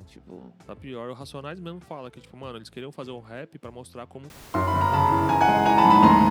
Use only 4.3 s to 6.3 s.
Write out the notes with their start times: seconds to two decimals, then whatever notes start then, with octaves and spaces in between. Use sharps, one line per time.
4.54 F#2 C6
4.67 B5
4.73 G1
4.81 A#5
4.92 C#3 A5 B5
5.10 E3
5.29 E3 G#5 A#5
5.41 F#5 G#5
5.48 G#3
5.66 E3 G#5 A#5
5.78 A5 B5
5.85 G#2
5.90 A5 B5
6.03 D2 A#5 C6